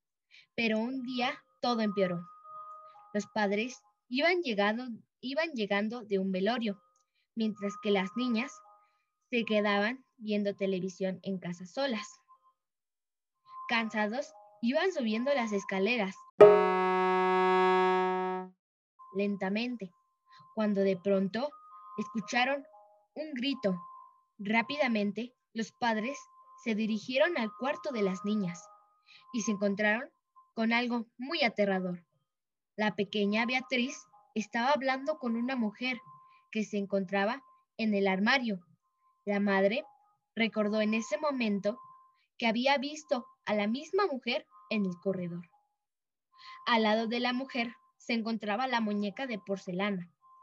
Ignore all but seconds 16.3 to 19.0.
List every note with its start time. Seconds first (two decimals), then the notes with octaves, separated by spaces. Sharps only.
16.41 F#3 G#4 D#5